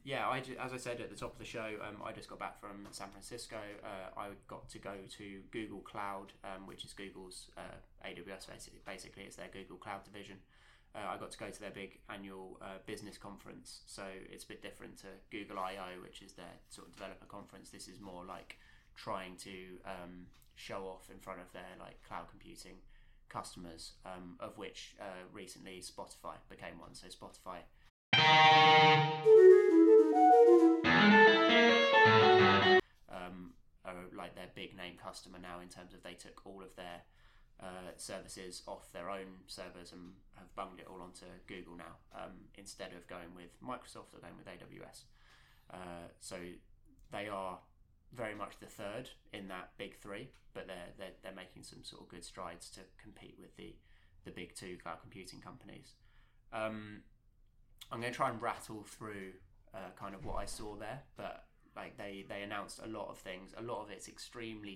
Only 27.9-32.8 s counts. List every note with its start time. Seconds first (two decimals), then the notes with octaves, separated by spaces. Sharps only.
28.14 A#4 G5
29.25 A4
29.36 F#4
29.50 G#4
29.70 E4
29.86 A4
29.98 D#4
30.14 F#5
30.31 A#4
30.46 F4
30.58 E4
30.85 E2
30.99 G#3
31.11 A4
31.27 E4
31.49 A#3
31.69 C#5
31.94 A4
32.05 A2
32.22 F#4
32.38 G2
32.62 F#4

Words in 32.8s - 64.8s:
um, are like their big name customer now in terms of they took all of their uh, services off their own servers and have bunged it all onto Google now um, instead of going with Microsoft or going with AWS. Uh, so they are very much the third in that big three, but they're, they're they're making some sort of good strides to compete with the the big two cloud computing companies. Um, I'm going to try and rattle through uh, kind of what I saw there, but like they they announced a lot of things. A lot of it's extremely